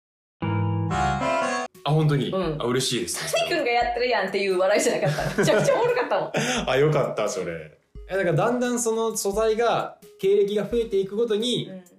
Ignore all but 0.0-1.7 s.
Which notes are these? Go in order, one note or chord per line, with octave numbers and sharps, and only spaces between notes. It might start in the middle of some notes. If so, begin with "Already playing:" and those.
G#2 E3 A#4
C#2 G3 F4 F#4 G#4 E6
A3 C4 F4 D5 E5 B5
B3 C4 C#5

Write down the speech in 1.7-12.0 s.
あ、本当に、うんあ、嬉しいです。谷君がやってるやんっていう笑いじゃなかった。めちゃくちゃおもろかったもん。あ、よかった、それ。え、だからだんだんその素材が、経歴が増えていくごとに、うん